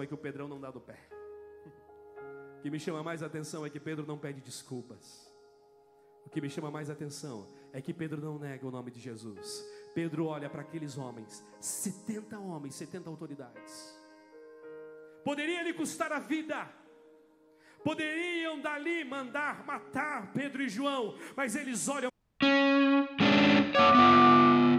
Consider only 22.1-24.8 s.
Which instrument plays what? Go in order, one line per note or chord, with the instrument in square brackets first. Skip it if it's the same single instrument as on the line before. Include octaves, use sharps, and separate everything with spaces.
[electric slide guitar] C#4
G#3 C#4 D4
[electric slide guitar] A#3 C#5 [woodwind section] E5 F#5 D6
[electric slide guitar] B3 F4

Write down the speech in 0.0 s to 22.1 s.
é que o Pedrão não dá do pé que me chama mais atenção é que Pedro não pede desculpas. O que me chama mais atenção é que Pedro não nega o nome de Jesus. Pedro olha para aqueles homens, 70 homens, 70 autoridades. Poderia lhe custar a vida poderiam dali mandar matar Pedro e João, mas eles olham